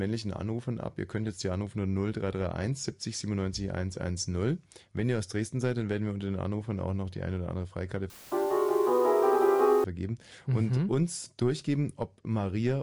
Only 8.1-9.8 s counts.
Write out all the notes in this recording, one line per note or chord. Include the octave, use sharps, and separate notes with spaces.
D4 F4 G4
G#3 F#4
G#3 F4 G4
B3 F#4 G#4
E4 G#4 A#4
C4 G4 A4
G#4
C4 F4 G4
C4 F#4 G#4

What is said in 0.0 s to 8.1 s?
männlichen Anrufern ab. Ihr könnt jetzt die anrufen nur 0331 70 97 110. Wenn ihr aus Dresden seid, dann werden wir unter den Anrufern auch noch die eine oder andere Freikarte